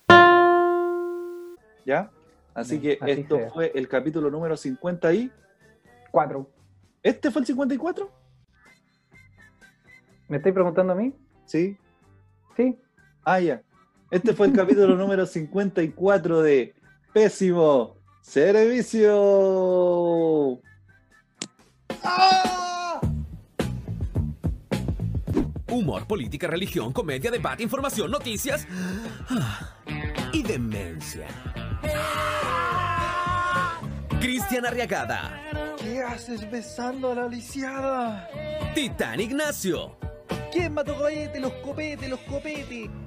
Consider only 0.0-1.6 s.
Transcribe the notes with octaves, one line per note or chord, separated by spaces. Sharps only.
F4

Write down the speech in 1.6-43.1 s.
¿Ya? Así que Así esto sea. fue el capítulo número 50 y... Cuatro. ¿Este fue el 54? ¿Me estáis preguntando a mí? Sí. Sí. Ah, ya. Este fue el capítulo número 54 de Pésimo Servicio. ¡Ah! Humor, política, religión, comedia, debate, información, noticias ah, y demencia. Cristian Arriagada, ¿Qué haces besando a la lisiada? Titán Ignacio, ¿Quién mató cohete? Los copetes, los copetes.